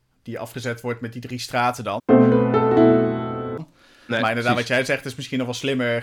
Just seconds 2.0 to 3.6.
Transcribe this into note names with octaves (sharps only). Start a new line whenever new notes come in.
B2 A3 C4 C5
B4
A4
F#4
B2 A3 E4